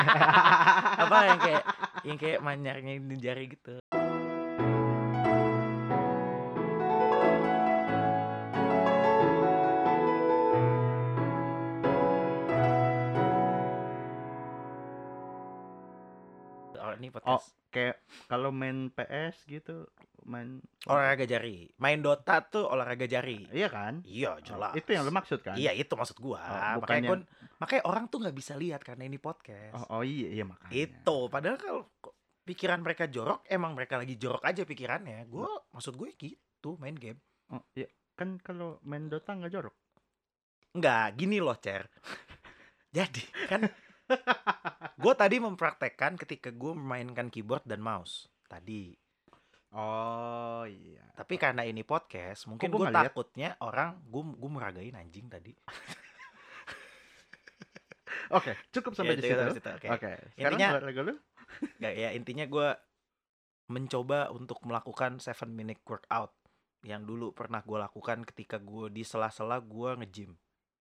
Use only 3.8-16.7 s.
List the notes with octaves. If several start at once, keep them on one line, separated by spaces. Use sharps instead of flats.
E3 B3 E4 E5
B2 A3 C#4 E4
F#5
B2 A3 E4 E5
C#3 F#3 B3
E3 A3 E4
F#4
A4
B4
C#5
E3 A3 C#4 E4 E5
F#5
E5
A2 E3 C#4 F#5
C#3 F#3 A3 C#4 F#5
E5
C#5
A4
C#3 E3 C#4 E4 A4
F#4
F#4
E3 B3 E4 A4
B4
A4
B2 B3 E4
E3 C#4 E4
C#3 F#3 C#4 E4 B4
B2 B3 E4 E5
F#5
E5
C#3 F#3 B3 E4 F#5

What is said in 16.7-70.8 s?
Oh ini podcast. Kayak kalau main PS gitu, main olahraga jari. Main Dota tuh olahraga jari. Iya kan? iya Oh, jelas. Itu yang lu maksud kan? iya itu maksud gua. Oh, makanya kon makanya orang tuh nggak bisa lihat karena ini podcast. Oh, oh iya, iya makanya. itu. Padahal kalau pikiran mereka jorok emang mereka lagi jorok aja pikirannya. Gua maksud gue gitu main game. Oh, iya. Kan kalau main Dota nggak jorok. Enggak, gini loh, Cer. Jadi, kan gue tadi mempraktekkan ketika gue memainkan keyboard dan mouse tadi. Oh iya. Tapi karena ini podcast, mungkin gua gue nggak takutnya orang gue gue meragain anjing tadi. Oke, cukup sampai Ya, di itu situ. Oke. Oke. Sekarang Intinya- lu? Nggak, ya intinya gue mencoba untuk melakukan seven minute workout yang dulu pernah gue lakukan ketika gue di sela-sela gue nge-gym.